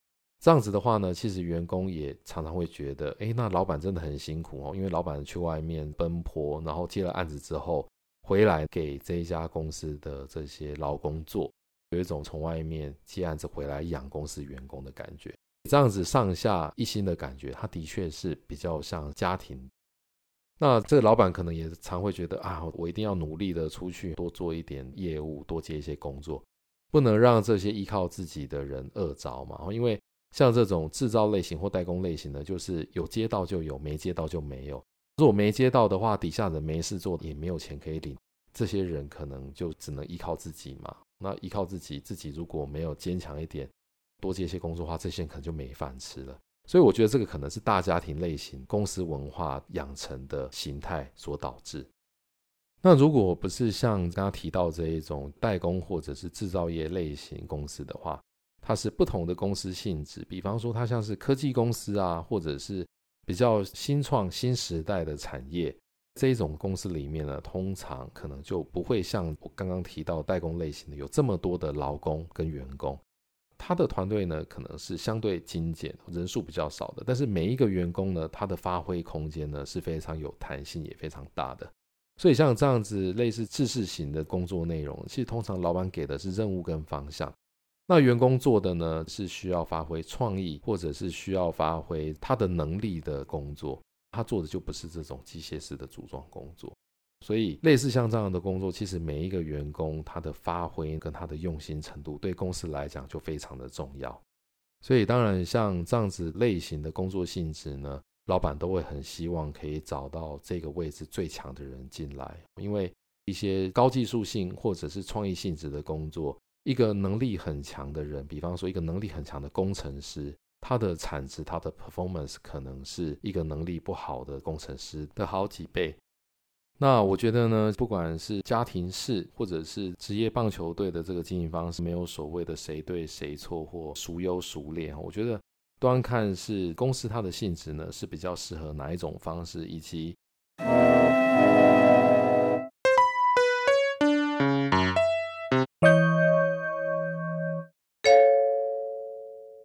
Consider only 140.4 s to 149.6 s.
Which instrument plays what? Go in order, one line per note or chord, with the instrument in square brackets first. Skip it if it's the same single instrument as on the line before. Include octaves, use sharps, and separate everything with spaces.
[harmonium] E2 B2 A#3 [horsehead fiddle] C4 E5
[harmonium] G#2 B2 B3
[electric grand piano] C5
B5
B4
C#5
D4
C#3
F#2
E5
C3
[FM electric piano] E3 C#5 D#5 C#6 G6
[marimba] A4 C#5 F5